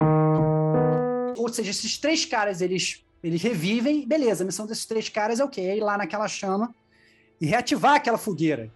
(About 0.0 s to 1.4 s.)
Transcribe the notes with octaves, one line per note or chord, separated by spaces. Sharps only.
D#3
D#3
B3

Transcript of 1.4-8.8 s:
Ou seja, esses três caras eles, eles revivem, beleza, a missão desses três caras é o quê? É ir lá naquela chama e reativar aquela fogueira.